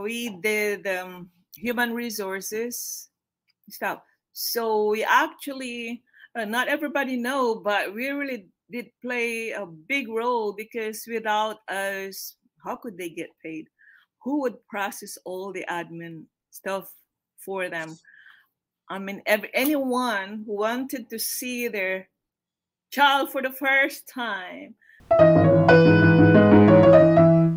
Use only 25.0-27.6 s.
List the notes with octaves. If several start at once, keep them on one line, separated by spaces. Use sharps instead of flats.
E5
E3 D#5
G#1
C#5
E3
E3 B4
G#2
E3
G#2
G#3
G#2
E3 C#5
E3 C#5
D#5
E3
E3 E5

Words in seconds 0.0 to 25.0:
we did um, human resources stuff. So we actually, uh, not everybody know, but we really did play a big role because without us, how could they get paid? Who would process all the admin stuff for them? I mean, anyone who wanted to see their child for the first time,